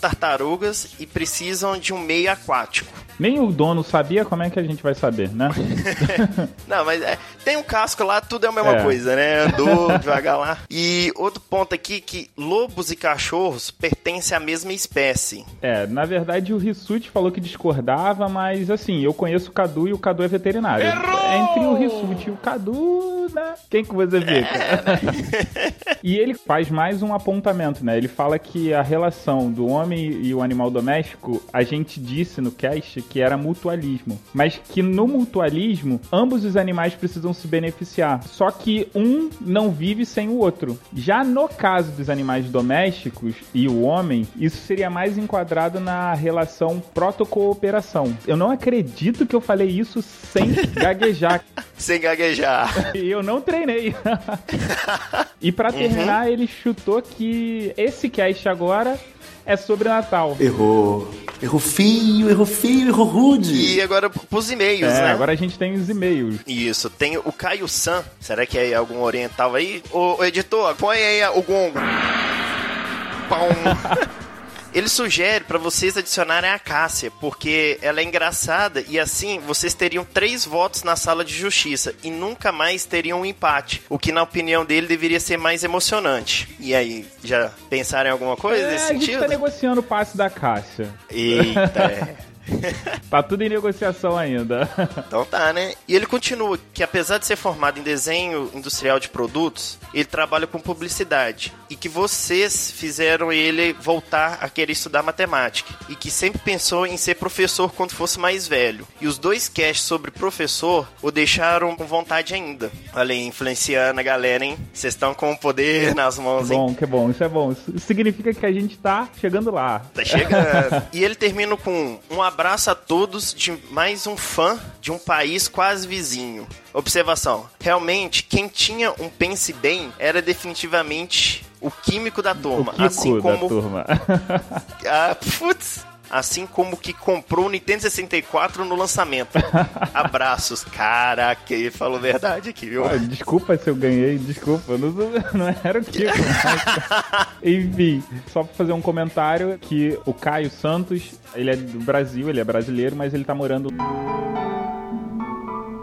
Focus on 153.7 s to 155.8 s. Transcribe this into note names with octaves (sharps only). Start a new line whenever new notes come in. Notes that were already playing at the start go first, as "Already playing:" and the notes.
Already playing: E2
C#3 G5 B5
A3 G5 B5
G3 F#5 A5
G3
A2
B2 A5 C#6
A3 B5 D6